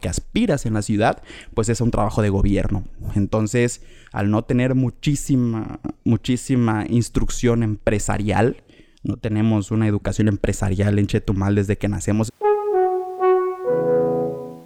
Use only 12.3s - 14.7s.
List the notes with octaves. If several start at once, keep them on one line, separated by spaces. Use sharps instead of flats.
G#4
F#4
F#4
E2 C#3 E3 B3 B4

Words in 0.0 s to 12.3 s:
que aspiras en la ciudad, pues es un trabajo de gobierno. Entonces, al no tener muchísima, muchísima instrucción empresarial, no tenemos una educación empresarial en Chetumal desde que nacemos.